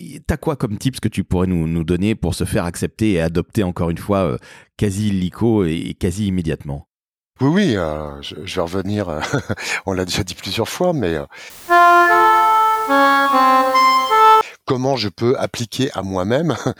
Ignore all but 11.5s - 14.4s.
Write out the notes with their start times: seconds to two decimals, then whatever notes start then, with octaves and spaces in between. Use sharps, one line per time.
11.70 F4
12.09 A4
12.89 C#4
13.32 C4
13.75 C6
14.10 A4